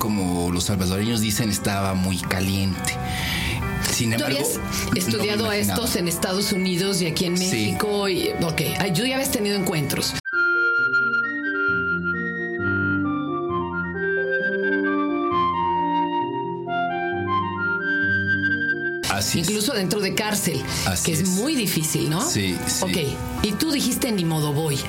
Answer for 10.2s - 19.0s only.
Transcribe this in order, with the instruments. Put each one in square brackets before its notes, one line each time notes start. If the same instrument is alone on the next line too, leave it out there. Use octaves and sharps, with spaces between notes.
[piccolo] G6
[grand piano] F4 [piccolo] F6
[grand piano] A#4
C3
A#3
[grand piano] D4 [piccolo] A#6
[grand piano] G4 [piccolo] G6
[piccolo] F6
[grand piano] F2
F3
[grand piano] A#3 [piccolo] A#6
[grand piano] F4
[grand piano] G2 [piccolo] F6
[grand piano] D3
[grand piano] C4 [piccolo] D6
[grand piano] F4
[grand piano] F2 [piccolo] C6
[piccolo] A#5
[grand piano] F3 [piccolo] F6
[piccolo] A#6
[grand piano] G4 [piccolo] G6
[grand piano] C5
G3
D4
[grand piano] D4 [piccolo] D6
[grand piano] F4
[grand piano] F2 [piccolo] C6
[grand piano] F3 [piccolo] A#5
[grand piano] D4
F4
C3
F3
[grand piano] C4 [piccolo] F5
[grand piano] F4 [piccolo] G5
[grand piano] G2 [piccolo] G5
[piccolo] C6
[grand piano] F3
[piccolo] A#5
[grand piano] G3 [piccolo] F6
[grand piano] D4 [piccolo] G6
[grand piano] G2
D3
A#3
F4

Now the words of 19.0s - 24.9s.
Así es. Incluso dentro de cárcel. Así que es, es. muy difícil, ¿no? Sí, sí. Ok, y tú dijiste ni modo voy.